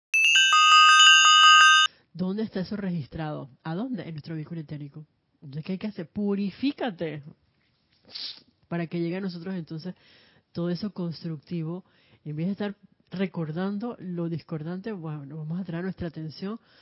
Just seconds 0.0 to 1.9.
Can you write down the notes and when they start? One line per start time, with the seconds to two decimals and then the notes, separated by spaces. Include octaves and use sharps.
0.14 E7
0.25 F7
0.35 G6 F#7
0.53 D#6
0.72 D#6
0.89 G6
0.99 F#7
1.07 G6 F7
1.25 D#6
1.43 D#6
1.61 G6